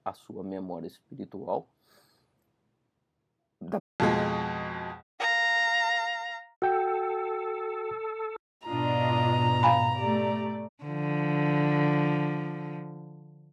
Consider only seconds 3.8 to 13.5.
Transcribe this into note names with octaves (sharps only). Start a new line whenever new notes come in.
F2 B2 G#3
F5 A#5
F#4 A4 G5
G#2 B2 D4 F4 D#5 A#5
F5 G#5 B5
A3 G4 D5
D3 F3